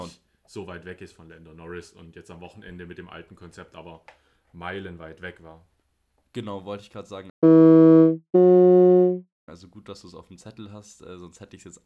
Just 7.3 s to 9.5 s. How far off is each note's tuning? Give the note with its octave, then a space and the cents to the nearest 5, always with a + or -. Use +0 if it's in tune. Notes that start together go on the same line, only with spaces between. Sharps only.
E3 -35
F#3 -40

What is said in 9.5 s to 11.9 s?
Also gut, dass du es auf dem Zettel hast, äh, sonst hätte ich es jetzt